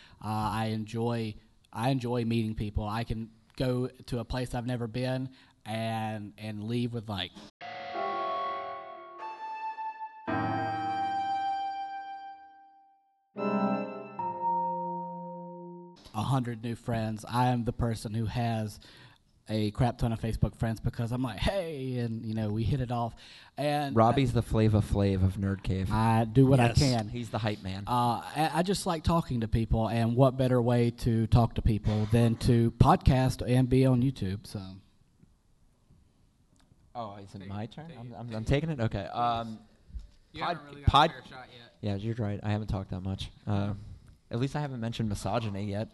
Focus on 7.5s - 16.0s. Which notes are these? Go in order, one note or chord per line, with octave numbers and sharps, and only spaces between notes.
C#5 F5 F#5
F4 G4 E5 C#6
A5
F#2 A2 D#3 G5
C3 G3 G#3 D4 E6
F3 A#5